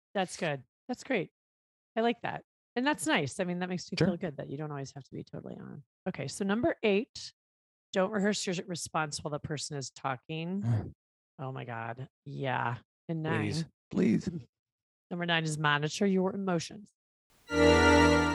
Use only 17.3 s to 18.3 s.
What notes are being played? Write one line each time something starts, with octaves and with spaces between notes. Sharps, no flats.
E2 D4 A#4 F6 B6